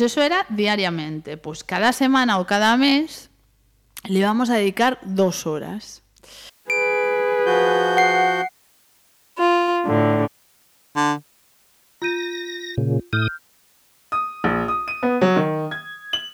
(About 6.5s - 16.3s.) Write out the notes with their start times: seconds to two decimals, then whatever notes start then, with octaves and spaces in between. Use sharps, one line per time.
6.70 G#4 B4 D7
7.46 F3 F#4 G6
7.97 F#5 C7
9.39 F4
9.86 A2 D3
10.96 D3
12.02 F4 G6 A#6 D#7
12.78 A#2 C#3
13.13 A2 D#6 F6 G6
14.12 D#6
14.44 A#1
14.68 D#6
14.88 D#7
15.03 B3
15.21 F#3
15.36 D#3
15.71 G#6
16.13 F#7